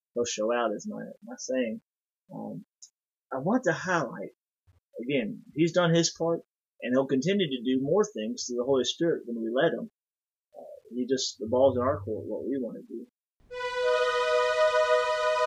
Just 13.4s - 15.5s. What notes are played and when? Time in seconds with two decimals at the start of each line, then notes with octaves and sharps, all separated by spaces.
13.49 B4
13.80 D#5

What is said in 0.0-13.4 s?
He'll show out, is my my saying. Um, I want to highlight again, He's done His part, and He'll continue to do more things through the Holy Spirit when we let Him. Uh, he just the ball's in our court, what we want to do.